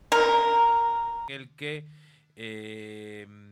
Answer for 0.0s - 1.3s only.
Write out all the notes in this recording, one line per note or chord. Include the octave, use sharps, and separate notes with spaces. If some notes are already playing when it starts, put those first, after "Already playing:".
A#4